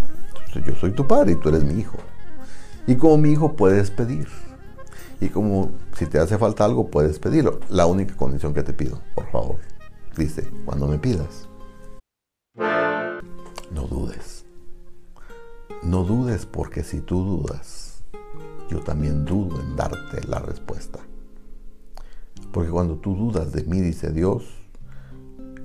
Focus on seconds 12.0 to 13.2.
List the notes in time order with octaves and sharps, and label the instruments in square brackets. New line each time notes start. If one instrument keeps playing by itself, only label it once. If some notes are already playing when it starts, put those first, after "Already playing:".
[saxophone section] A#2 F3 A3 D4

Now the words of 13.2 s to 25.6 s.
no dudes. No dudes porque si tú dudas, yo también dudo en darte la respuesta. Porque cuando tú dudas de mí, dice Dios,